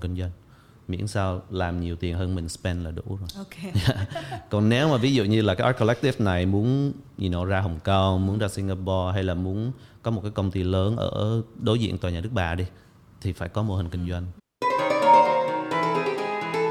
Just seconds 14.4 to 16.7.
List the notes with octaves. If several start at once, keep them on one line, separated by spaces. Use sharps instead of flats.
B4
C5
D#3 C#5
D5
A#3 C#5
C5
F#3
D#3
E3 B4
A4
C4 G#4
G4
G#3 G#4
E3
A4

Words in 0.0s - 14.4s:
kinh doanh miễn sao làm nhiều tiền hơn mình spend là đủ rồi. Ok. Còn nếu mà ví dụ như là cái art collective này muốn you know, ra Hồng Kông muốn ra Singapore hay là muốn có một cái công ty lớn ở đối diện tòa nhà Đức Bà đi thì phải có mô hình kinh doanh.